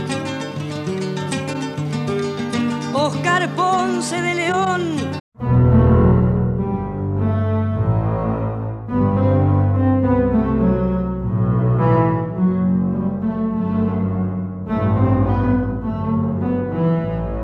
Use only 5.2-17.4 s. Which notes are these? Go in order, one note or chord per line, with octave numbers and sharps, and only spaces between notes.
F#1 E2 B2 B3
A3
F#3
G1 G2 G3
A3
A1 A2
G1 G2 B3
C4
B3
C4
C2 C3 B3
A3
F#3
B1 A2
E3
F#1 F#2 F#3
G3
A3
G1 F#2 A3
A1 G2 A3
C4
B3
G1 F#2 A3
B3
E3
A1 A2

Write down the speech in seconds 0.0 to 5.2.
Oscar Ponce de León,